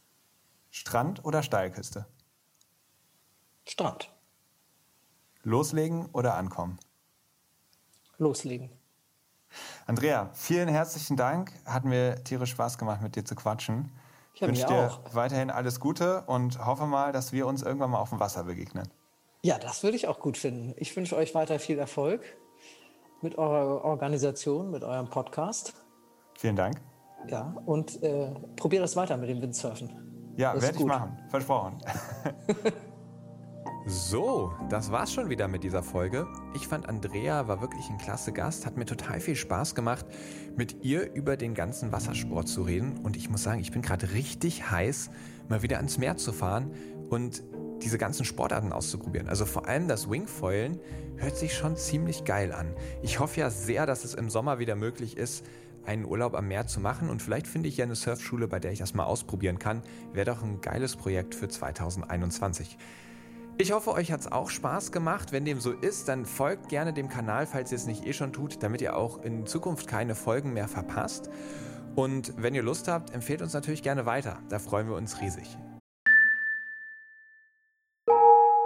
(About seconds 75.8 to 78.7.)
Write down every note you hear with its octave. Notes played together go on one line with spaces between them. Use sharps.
A6
A#4 G#5 A#5